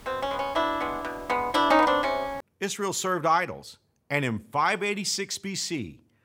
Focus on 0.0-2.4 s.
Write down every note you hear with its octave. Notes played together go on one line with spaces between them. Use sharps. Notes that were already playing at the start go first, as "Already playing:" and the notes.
B2 C4
C#4
G#3 B3
C#4
B2 D4 E4
G#3 B3
B2
G#3 B3
B2 D4 E4
C#4 D#4
G#3 B3
C4 D4
C3 C#4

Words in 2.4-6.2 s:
Israel served idols. And in 586 BC,